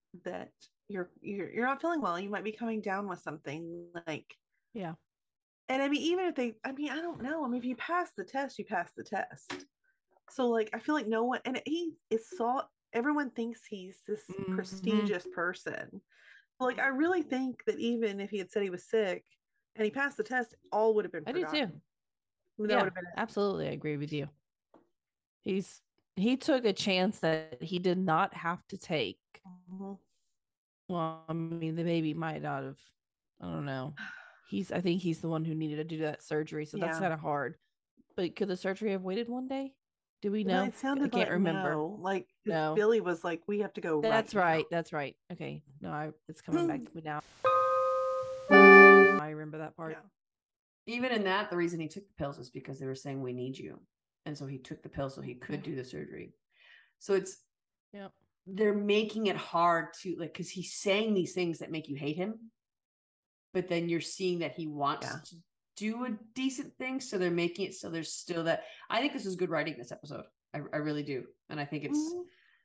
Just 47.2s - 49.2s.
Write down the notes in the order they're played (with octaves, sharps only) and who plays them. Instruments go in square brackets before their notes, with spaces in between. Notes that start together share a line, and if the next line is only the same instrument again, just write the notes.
[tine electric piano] C5 D#6
[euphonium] G3 [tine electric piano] C#4 G#4 F#5 [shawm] D5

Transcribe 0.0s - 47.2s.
that you're you're you're not feeling well. You might be coming down with something like Yeah. And I mean, even if they I mean, I don't know. I mean, if you pass the test, you pass the test. So like I feel like no one and he is sought everyone thinks he's this Mhm. prestigious person. Like I really think that even if he had said he was sick and he passed the test, all would have been I do too. forgotten. That Yeah, would have been absolutely. I agree with you. He's he took a chance that he did not have to take. Mhm. Well, I mean, the baby might not have. I don't know. He's. I think he's the one who needed to do that surgery, so that's Yeah. kind of hard. But could the surgery have waited one day? Do we Well, know? it sounded I can't like remember. no. Like 'cause No. Billy was like, "We have to go." That's right. right. That's right. Okay. No, I. It's coming back to me now.